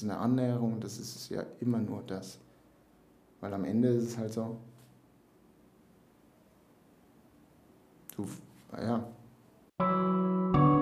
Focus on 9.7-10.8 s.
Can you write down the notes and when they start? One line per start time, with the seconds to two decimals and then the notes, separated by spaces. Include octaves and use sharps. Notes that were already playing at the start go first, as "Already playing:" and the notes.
9.80 E3 F#3 E4
10.54 D3 B3 C#5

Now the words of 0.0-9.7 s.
ist eine Annäherung und das ist ja immer nur das. Weil am Ende ist es halt so, du, ja,